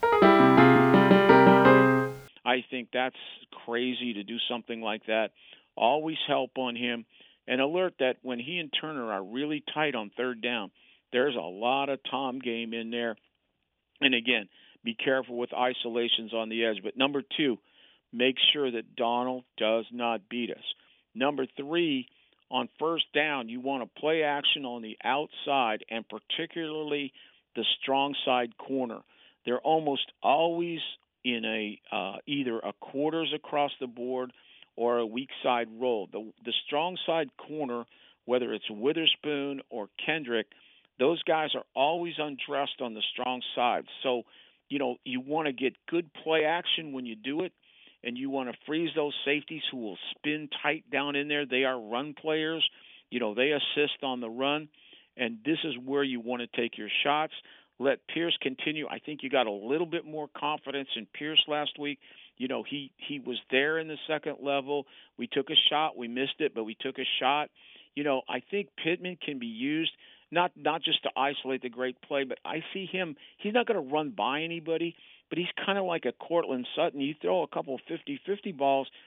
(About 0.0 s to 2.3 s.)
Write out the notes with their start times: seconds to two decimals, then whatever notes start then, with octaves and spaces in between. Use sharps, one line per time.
0.03 A#4
0.12 G#4
0.22 G3 E4 G4
0.40 C3
0.57 C3 F4 G#4
0.76 C3
0.94 G3
1.11 G3
1.29 C3 G4 A#4
1.47 G3
1.65 C3 G#4 C5